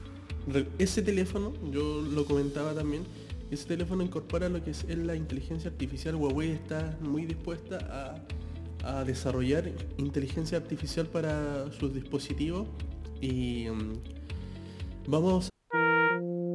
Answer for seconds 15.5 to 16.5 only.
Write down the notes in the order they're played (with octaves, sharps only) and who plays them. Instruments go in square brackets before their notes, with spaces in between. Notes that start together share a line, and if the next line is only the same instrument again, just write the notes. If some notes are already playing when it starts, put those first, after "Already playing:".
[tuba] E3 [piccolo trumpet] A#4
[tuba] F3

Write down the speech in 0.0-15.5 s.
ese teléfono, yo lo comentaba también, ese teléfono incorpora lo que es la inteligencia artificial. Huawei está muy dispuesta a, desarrollar inteligencia artificial para sus dispositivos y mm, vamos